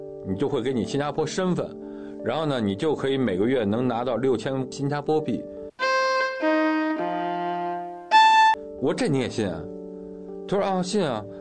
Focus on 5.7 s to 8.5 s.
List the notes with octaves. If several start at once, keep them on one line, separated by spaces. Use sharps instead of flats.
C5
D#4
F3
A5